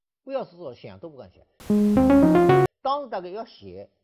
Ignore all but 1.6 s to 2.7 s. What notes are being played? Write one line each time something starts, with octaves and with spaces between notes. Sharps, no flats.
G#3
D#2 C4
C#4
F3 D#4
F4
C#3 F#4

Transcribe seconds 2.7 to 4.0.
当时大概要写